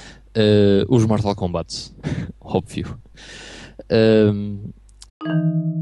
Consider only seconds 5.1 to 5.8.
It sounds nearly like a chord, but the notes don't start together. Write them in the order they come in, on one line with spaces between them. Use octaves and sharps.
D#4 E3 D#3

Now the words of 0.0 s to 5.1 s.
Uh, os Mortal Kombat, óbvio. Um,